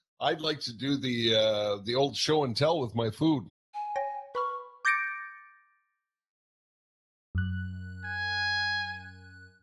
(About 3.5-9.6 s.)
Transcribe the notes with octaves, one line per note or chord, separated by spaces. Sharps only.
G#5
C#5 G5 A#6
B4 B5 C#6 F6
D6 G6 A6 A#6 C#7 D7
F#2 F#6
G#5